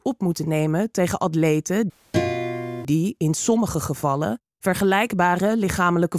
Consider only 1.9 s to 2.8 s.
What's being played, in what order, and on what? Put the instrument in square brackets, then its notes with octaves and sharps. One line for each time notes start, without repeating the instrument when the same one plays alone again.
[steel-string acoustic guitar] B2 F4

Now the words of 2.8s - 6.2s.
die in sommige gevallen vergelijkbare lichamelijke